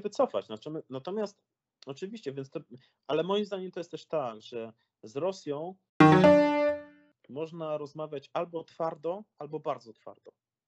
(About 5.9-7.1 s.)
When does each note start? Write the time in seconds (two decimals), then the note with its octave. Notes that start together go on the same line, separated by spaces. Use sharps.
6.00 D#3
6.12 F#3
6.24 D4